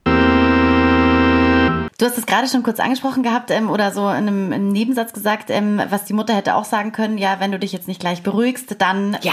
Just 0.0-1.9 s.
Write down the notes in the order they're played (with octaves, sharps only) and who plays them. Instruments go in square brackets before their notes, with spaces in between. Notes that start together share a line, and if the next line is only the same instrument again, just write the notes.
[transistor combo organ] E2 A#3 C4 G4 E6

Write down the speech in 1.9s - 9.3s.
Du hast es gerade schon kurz angesprochen gehabt ähm, oder so in einem, in einem Nebensatz gesagt, ähm, was die Mutter hätte auch sagen können, ja, wenn du dich jetzt nicht gleich beruhigst, dann ja.